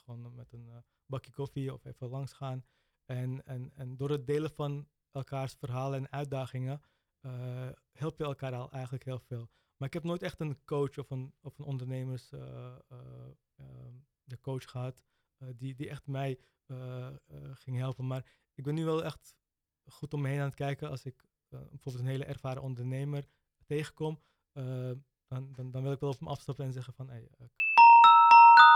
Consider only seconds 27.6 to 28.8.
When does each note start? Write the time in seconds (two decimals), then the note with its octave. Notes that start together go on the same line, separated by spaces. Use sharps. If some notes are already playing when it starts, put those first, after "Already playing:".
Already playing: E7
27.78 A#5
28.04 E6
28.31 A#5
28.57 D#6 F#6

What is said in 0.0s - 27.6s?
Gewoon met een bakje koffie of even langs gaan. En, en, en door het delen van elkaars verhalen en uitdagingen help je elkaar al eigenlijk heel veel. Maar ik heb nooit echt een coach of een, of een ondernemers uh, de coach gehad die, die echt mij ging helpen. Maar ik ben nu wel echt goed om me heen aan het kijken. Als ik bijvoorbeeld een hele ervaren ondernemer tegenkom, dan, dan, dan, wil ik wel op hem afstappen en zeggen van, hey,